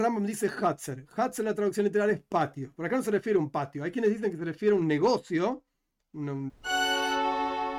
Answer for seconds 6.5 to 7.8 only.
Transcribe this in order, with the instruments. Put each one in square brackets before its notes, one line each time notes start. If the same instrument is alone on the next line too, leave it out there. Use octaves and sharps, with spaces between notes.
[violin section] C#4 F#4 A4 F#5 F#6